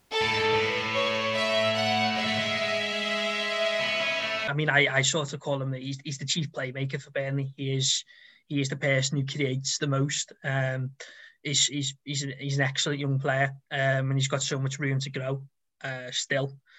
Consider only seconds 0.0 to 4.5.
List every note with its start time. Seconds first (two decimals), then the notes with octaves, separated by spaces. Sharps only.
0.10 A4
0.22 A2
0.31 G#2
0.51 A2 B4
0.93 C#5
1.34 E5
1.75 F#5
2.16 G#3 E5
2.27 A3
2.38 G#3
3.79 B3
4.01 C#4
4.21 A3